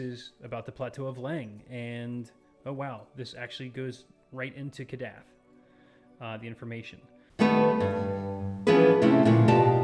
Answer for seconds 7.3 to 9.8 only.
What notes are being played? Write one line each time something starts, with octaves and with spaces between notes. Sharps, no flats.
D#3 G3 A3 B3 B4
G2
E3 F3 B3 C#4 G#4 B4
C3 A3 C4 C#4 E4
A#2 D3 F3 A3
B2 D#4 F4 G4 D5 A5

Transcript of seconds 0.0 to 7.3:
is about the plateau of Leng, and oh wow, this actually goes right into Kadath, uh, the information.